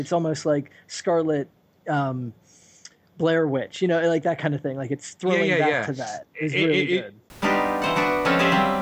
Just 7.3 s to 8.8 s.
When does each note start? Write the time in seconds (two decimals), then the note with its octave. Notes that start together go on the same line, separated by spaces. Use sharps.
7.42 G3 B3 D4 D#4 F4 G4
7.82 E3 C5 F#5
7.96 B3 D4 F#4
8.25 F3 G#3 C4 C#4 F4 A4
8.39 G4 G#4 C5 D5 E5 F5
8.51 F#3 G3 C4